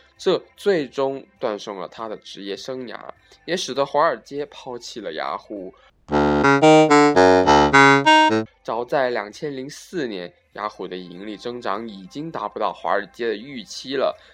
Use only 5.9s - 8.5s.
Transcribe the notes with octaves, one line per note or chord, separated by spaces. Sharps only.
D2
C#3
D#3
D3
F#2
D2
C#3
D#4
A2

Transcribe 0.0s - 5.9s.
这最终断送了他的职业生涯，也使得华尔街抛弃了雅虎。